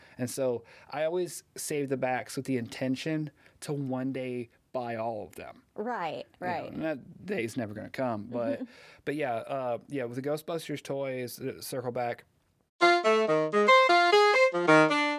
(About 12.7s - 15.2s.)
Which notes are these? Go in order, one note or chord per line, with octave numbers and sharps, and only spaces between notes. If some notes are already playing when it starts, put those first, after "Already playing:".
F4
A3
D#3
G#3
C5
F4
G#4
C5
F3
D#3
D4